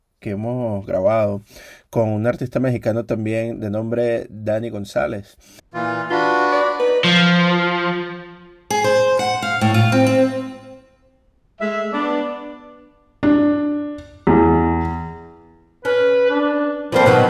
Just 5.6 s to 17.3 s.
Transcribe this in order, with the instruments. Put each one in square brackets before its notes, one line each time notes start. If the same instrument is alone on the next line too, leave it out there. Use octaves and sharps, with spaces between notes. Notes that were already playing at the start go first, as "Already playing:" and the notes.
[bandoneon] A#2 E3 F4
[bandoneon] D4 F#4 B4 [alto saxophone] F4
[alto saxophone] D5
[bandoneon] D#4 [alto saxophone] B4
[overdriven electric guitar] F3
[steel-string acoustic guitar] G#4
C5
F#5
F5
A2
F4
C4
C4
[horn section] G#3 A3 E5
B3 D4
[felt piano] D4
E2
[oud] C#4 [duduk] B4
[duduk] D4
[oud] F3 A#3 C4 [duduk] G3
[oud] B2 D#3 F#3 [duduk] B4